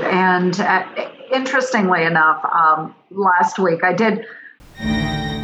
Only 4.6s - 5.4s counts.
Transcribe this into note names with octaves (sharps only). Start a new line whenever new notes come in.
A1 D2 D#3 G5 A#6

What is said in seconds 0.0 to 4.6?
And uh, interestingly enough, um, last week I did